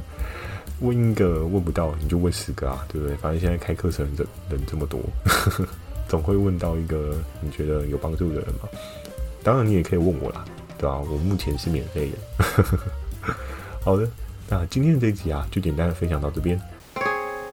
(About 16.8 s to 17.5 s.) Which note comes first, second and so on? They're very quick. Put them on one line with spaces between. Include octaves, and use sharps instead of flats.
C4 C#5 G#4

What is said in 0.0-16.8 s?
问一个问不到，你就问十个啊，对不对？反正现在开课程的人这么多，总会问到一个你觉得有帮助的人嘛。当然，你也可以问我啦，对吧？我目前是免费的。好的，那今天的这一集啊，就简单的分享到这边。